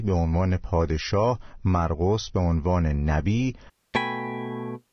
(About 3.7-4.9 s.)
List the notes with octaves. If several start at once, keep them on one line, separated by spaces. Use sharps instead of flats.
B2 A3 G5 G#5 B5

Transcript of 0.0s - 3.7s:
به عنوان پادشاه مرقس به عنوان نبی